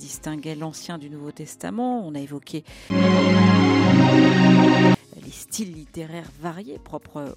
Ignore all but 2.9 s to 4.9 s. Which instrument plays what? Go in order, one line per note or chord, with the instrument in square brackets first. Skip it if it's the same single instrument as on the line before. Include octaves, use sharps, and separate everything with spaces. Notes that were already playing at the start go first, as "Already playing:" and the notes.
Already playing: [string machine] G#2 F#3 C#4 C6
C6
C3 F#3 C4 D#4 A#5